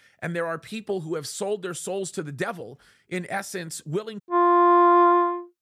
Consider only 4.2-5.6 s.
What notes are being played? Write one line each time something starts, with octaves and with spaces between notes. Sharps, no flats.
F4